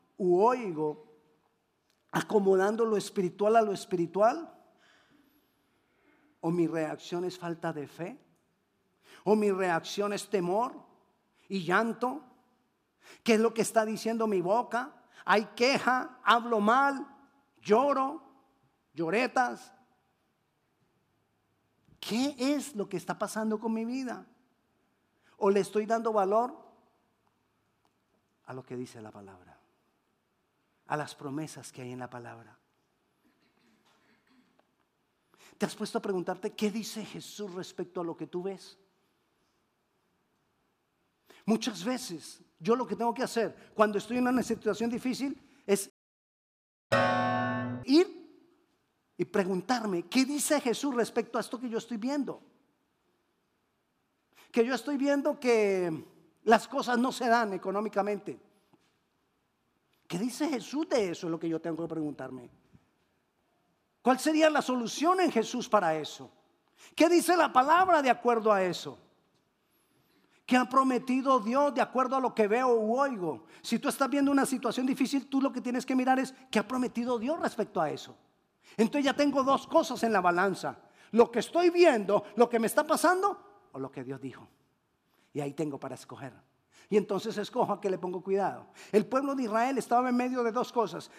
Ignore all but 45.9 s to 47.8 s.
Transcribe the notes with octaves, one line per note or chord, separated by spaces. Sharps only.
A#2 A3 B3 C5 C#5 D#5 E5 F#5